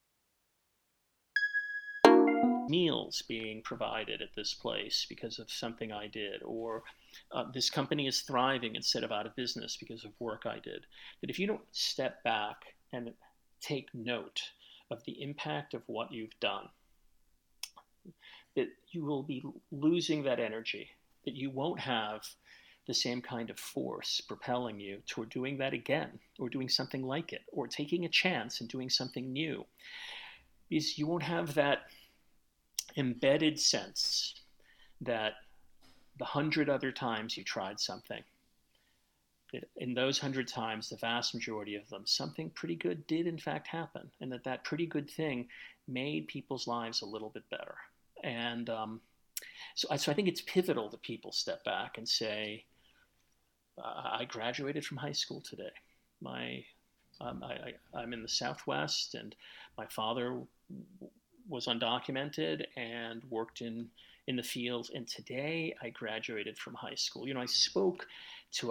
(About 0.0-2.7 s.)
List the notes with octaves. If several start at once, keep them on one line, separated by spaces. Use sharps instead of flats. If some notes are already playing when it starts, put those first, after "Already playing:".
G#6
A#3 D4 E4 F#4
F5
B3